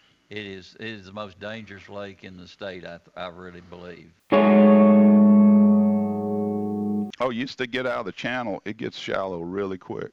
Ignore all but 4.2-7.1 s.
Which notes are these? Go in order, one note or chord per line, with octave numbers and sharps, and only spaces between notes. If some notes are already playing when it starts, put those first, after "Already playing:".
G#2 F#3 G#3 A3 C#5 G#5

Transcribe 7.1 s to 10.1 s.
oh, used to get out of the channel, it gets shallow really quick.